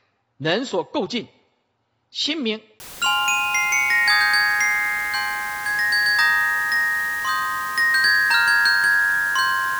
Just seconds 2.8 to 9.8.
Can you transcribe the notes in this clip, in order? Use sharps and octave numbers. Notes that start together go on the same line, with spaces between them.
G#5 C6 F6 F7
D#7
C7
C#7
A#6
G#5 D#6 G6 G#6
G6
G#6
C7
G#5 C6 G6
G#6
A#6
G#6
G#6
A#5 D#6 G6 A#6
A#6
C6 D#6 G6
A#6
G6
G#6
A#5 F6 G6
G#6
G6
G#6
C6 G6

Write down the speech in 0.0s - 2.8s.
能所构尽，心明